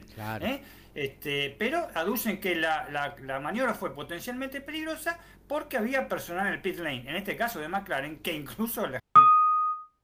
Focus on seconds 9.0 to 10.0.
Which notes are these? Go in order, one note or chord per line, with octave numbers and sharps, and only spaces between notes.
D#6